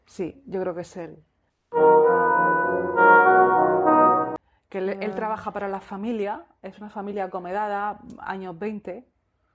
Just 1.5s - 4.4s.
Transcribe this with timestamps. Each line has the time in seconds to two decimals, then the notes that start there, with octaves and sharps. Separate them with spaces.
1.73 F2 D#3 F#3 A#4
2.03 F2 F3 B4
2.34 D#2 C#3 F3
2.64 F#2 F3
2.94 G#2 F#3 A#4
3.24 C#2 B2 F#3 F#4
3.54 F#2 D#3 F#3 F4
3.84 C#2 B2 F#3 D#4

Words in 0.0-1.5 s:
Sí, yo creo que es él.